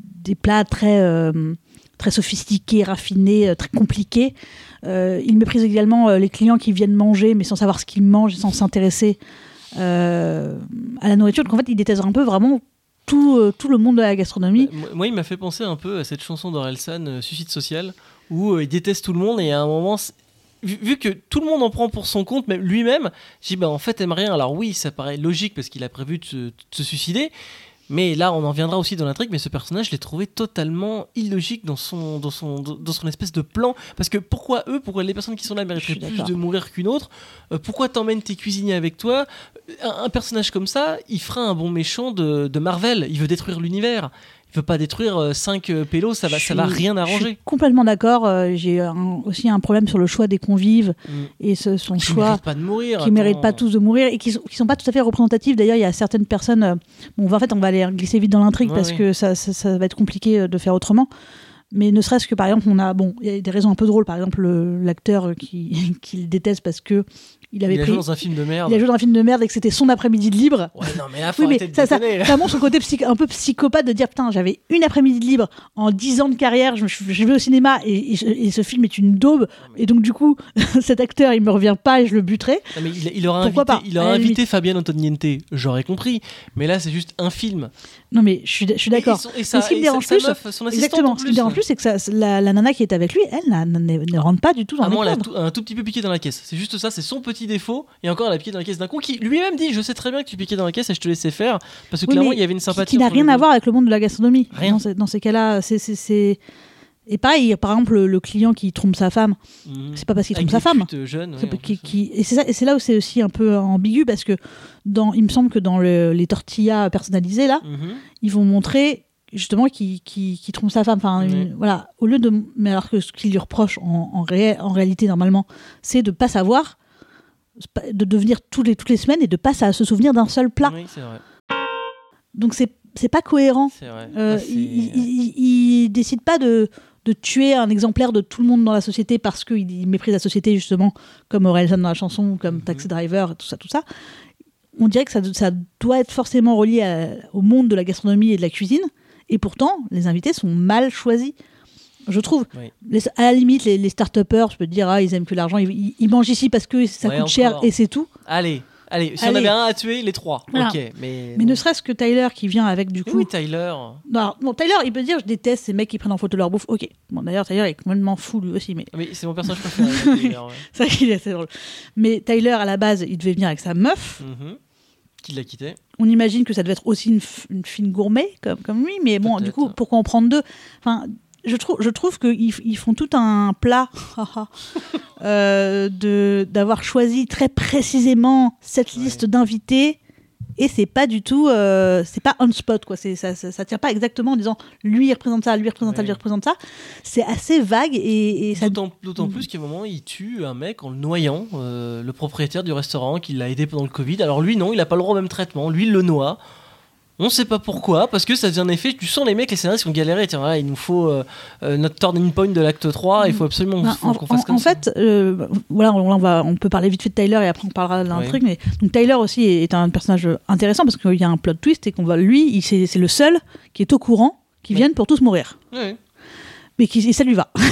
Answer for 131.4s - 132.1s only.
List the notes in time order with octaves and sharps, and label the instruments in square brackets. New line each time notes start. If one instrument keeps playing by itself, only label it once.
[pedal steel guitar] C#4 A#4 C5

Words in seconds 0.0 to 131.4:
des plats très, très sophistiqués, raffinés, euh, très compliqués. Euh, il méprise également euh, les clients qui viennent manger, mais sans savoir ce qu'ils mangent, et sans s'intéresser euh, à la nourriture. Donc en fait, il déteste un peu vraiment tout, euh, tout le monde de la gastronomie. Moi, moi, il m'a fait penser un peu à cette chanson d'Orelsan, euh, Suicide Social, où il déteste tout le monde et à un moment. Vu, que tout le monde en prend pour son compte, même lui-même, j'ai bah en fait aime rien. Alors oui, ça paraît logique parce qu'il a prévu de se suicider, mais là on en viendra aussi dans l'intrigue. Mais ce personnage, je l'ai trouvé totalement illogique dans son, dans son, dans son espèce de plan. Parce que pourquoi eux, pourquoi les personnes qui sont là mériteraient plus de mourir qu'une autre Euh, Pourquoi t'emmènes tes cuisiniers avec toi? Un, un personnage comme ça, il fera un bon méchant de, de Marvel. Il veut détruire l'univers. Il veut pas détruire 5 pélos, ça va, Je ça va rien Je arranger. suis complètement d'accord. euh, J'ai un- aussi un problème sur le choix des convives Mm. et ce, son Qui choix. méritent pas de mourir. qui méritent pas tous de mourir et qui sont, qui sont pas tout à fait représentatifs. D'ailleurs, il y a certaines personnes. euh, bon, en fait, on va aller glisser vite dans l'intrigue Ouais, parce que ça, ça, ça va être compliqué euh, de faire autrement. Mais ne serait-ce que par exemple, on a bon, il y a des raisons un peu drôles. Par exemple, le- l'acteur qui, qui le déteste parce que il avait Il a pris, joué dans un film de merde. il a joué dans un film de merde et que c'était son après-midi de libre. Ouais, non, mais là, faut Oui, mais de ça, ça, montre son côté un peu psychopathe de dire putain, j'avais une après-midi de libre en 10 ans de carrière, je, je vais au cinéma et, et ce- et ce film est une daube. mais- Et donc, du coup, cet acteur, il me revient pas et je le buterai. Non, mais il, il aura Pourquoi invité, pas, il aura la invité. Fabienne Antoniente, j'aurais compris. Mais là, c'est juste un film. Non, mais je suis, je suis d'accord. Et, son- et sa- ce qui me dérange plus, meuf, son Exactement. en Ce qui me dérange plus, c'est que ça, la, la nana qui est avec lui, elle ne, rentre pas du tout dans moins, elle a tout- un tout petit peu piqué dans la caisse. C'est juste ça, c'est son petit défaut. Et encore, elle a piqué dans la caisse d'un con qui lui-même dit Je sais très bien que tu piquais dans la caisse et je te laissais faire. Parce que Oui, clairement, il y avait une sympathie. Qui n'a rien à voir avec le monde de la gastronomie. Rien. Dans ces, dans ces cas-là, c'est. Et pareil, par exemple, le, le client qui trompe sa femme, Mhm. c'est pas parce qu'il trompe sa femme. C'est ouais, qui- qui- Et c'est là où c'est aussi un peu ambigu parce que dans, il me semble que dans le- les tortillas personnalisées, là, Mhm. ils vont montrer justement qu'il- qu'il trompe sa femme. Enfin, une- voilà. Au lieu de. Mais alors que ce qu'il lui reproche en, en, réel- en réalité, normalement, c'est de pas savoir, de devenir tous les, toutes les semaines et de pas sa- se souvenir d'un seul plat. Oui, c'est vrai.